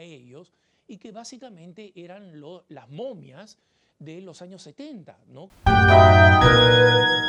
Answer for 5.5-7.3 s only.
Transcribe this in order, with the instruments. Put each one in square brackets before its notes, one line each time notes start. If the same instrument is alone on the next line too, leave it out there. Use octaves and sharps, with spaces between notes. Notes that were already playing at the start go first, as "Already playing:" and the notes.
[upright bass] F#2 A2 [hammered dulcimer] G4 F#5 [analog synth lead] G5
[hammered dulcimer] F#3 B3 D#4 [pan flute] E5 [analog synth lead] G5
[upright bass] A#2 E3 [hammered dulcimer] A#4 A#5 [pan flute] B4 [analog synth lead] G#6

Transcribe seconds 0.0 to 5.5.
a ellos y que básicamente eran las momias de los años 70, ¿no?